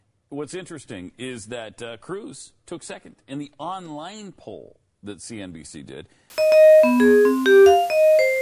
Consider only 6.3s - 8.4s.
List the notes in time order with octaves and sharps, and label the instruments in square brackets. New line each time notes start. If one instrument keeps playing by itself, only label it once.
[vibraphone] D#5
D#5
B3
G#4
C4
G4
F5
D#5
C5